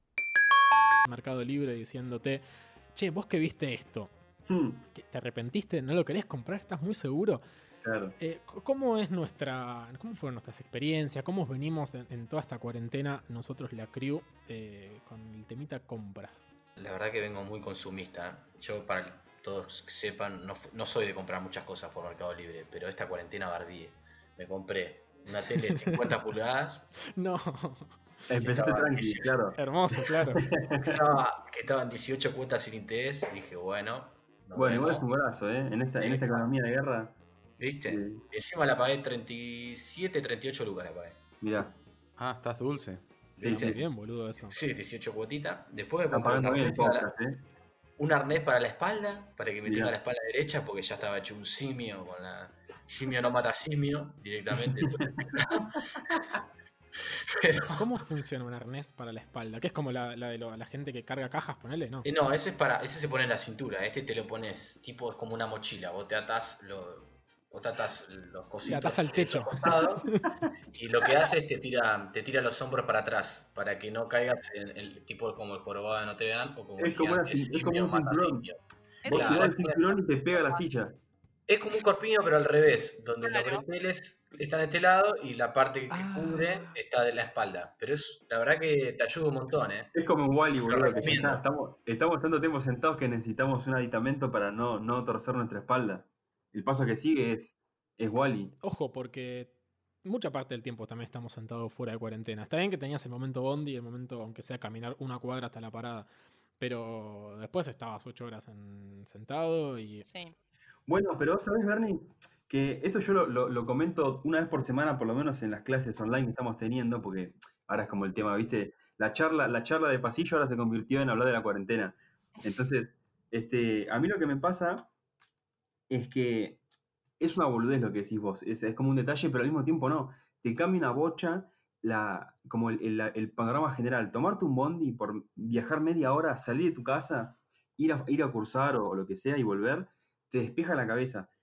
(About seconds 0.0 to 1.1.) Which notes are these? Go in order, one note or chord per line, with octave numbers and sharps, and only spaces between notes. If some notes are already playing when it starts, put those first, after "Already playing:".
D7
G#6
C#6
A5
G#6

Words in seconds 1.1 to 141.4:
Mercado Libre diciéndote, che, vos que viste esto, Hmm, ¿Qué, ¿te arrepentiste? ¿No lo querés comprar? ¿Estás muy seguro? claro. Eh, ¿Cómo es nuestra, cómo fueron nuestras experiencias? ¿Cómo venimos en, en toda esta cuarentena nosotros, la crew, eh, con el temita compras? La verdad que vengo muy consumista. Yo, para todos sepan, no, no soy de comprar muchas cosas por Mercado Libre, pero esta cuarentena bardíe. Me compré una tele de 50 pulgadas No, Empezaste tranqui, claro. hermoso, claro. que estaba, que estaba en 18 cuotas sin interés. y dije, bueno. Bueno, igual es un golazo, ¿eh? En esta, Sí, en esta economía de guerra. ¿Viste? Sí. Encima la pagué 37, 38 lucas la pagué. Mirá. Ah, estás dulce. Sí, Muy sí. bien, boludo, eso. Sí, 18 cuotitas. Después me compré un pagando bien podcast, ¿eh? Un arnés para la espalda, para que me tenga la espalda derecha, porque ya estaba hecho un simio con la. Simio no mata simio directamente. Pero, ¿Cómo funciona un arnés para la espalda? Que es como la, la de lo- la gente que carga cajas, ponele, ¿no? eh, no, ese es para, ese se pone en la cintura, este te lo pones, tipo es como una mochila, vos te atás lo, vos te atás los cositos. Atás al techo. costados, y lo que hace es te tira, te tira los hombros para atrás, para que no caigas en el tipo como el jorobado de Notre Dame o como Es el como una gigante cin- es como simio un mata cinturón. simio. Es Vos Claro. tirás el cinturón y te pega la silla. Es como un corpiño, pero al revés, donde Claro. los breteles están de este lado y la parte que Ah. cubre está de la espalda. Pero es la verdad que te ayuda un montón, ¿eh? Es como un Wally, boludo. Que ya recomiendo. está, estamos, estamos tanto tiempo sentados que necesitamos un aditamento para no, no torcer nuestra espalda. El paso que sigue es, es Wally. Ojo, porque mucha parte del tiempo también estamos sentados fuera de cuarentena. Está bien que tenías el momento bondi, el momento, aunque sea caminar una cuadra hasta la parada, pero después estabas ocho horas en- sentado y Sí. Bueno, pero vos sabés, Bernie, que esto yo lo, lo- lo comento una vez por semana, por lo menos en las clases online que estamos teniendo, porque ahora es como el tema, ¿viste? La charla, la charla de pasillo ahora se convirtió en hablar de la cuarentena. Entonces, este, a mí lo que me pasa es que es una boludez lo que decís vos, es, es como un detalle, pero al mismo tiempo no. Te cambia una bocha la, como el, el- el panorama general. Tomarte un bondi por viajar media hora, salir de tu casa, ir a, ir a cursar o, lo que sea y volver, te despeja la cabeza.